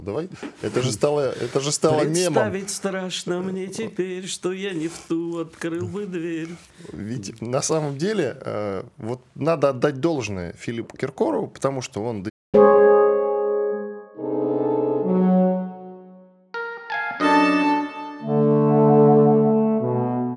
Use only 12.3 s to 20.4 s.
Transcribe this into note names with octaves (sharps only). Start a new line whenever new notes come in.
G#3 G#4 C5 C#5
C3 B3 D4 D#4 G#4 A4
F#3
A#4
F5 G#5 A5
F#2 D4 A4 D#5 A5
D3 A3
B2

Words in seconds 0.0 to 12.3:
Давай. Это же стало, это же стало мемом. Представить страшно мне теперь, что я не в ту открыл бы дверь. Ведь на самом деле э, вот надо отдать должное Филиппу Киркорову, потому что он до